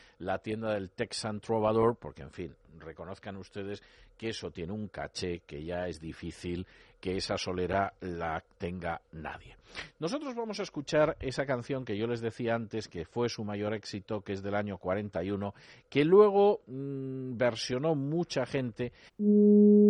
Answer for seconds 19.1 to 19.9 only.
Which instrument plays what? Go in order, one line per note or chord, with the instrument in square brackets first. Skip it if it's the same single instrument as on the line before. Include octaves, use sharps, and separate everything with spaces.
[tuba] G#3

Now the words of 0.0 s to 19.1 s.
la tienda del Texan Trovador, porque en fin, reconozcan ustedes que eso tiene un caché que ya es difícil que esa solera la tenga nadie. Nosotros vamos a escuchar esa canción que yo les decía antes que fue su mayor éxito, que es del año 41, que luego mmm, versionó mucha gente